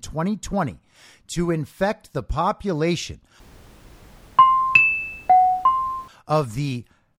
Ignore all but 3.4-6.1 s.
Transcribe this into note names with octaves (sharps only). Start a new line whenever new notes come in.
C6
E7
F#5
C6